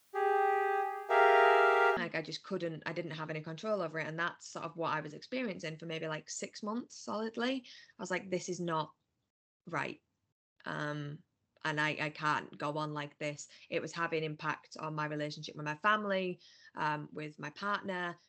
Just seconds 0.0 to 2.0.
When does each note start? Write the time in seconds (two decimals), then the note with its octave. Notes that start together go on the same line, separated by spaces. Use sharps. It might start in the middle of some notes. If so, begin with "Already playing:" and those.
0.14 G4 G#4
1.10 G4 G#4 A#4 E5 F5